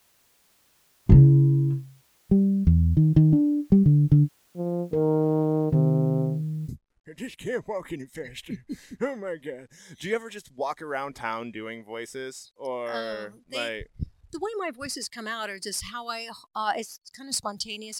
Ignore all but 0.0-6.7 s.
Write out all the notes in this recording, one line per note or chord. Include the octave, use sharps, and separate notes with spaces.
C#3 E4
G3
E2
D#3
D#3
D4
G3
D3
D3
F3
D#3 A#4
C3 D#3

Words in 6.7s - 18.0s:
I just can't walk any faster. Oh my god! Do you ever just walk around town doing voices, or Uh, they- like? The way my voices come out are just how I, uh, it's kind of spontaneous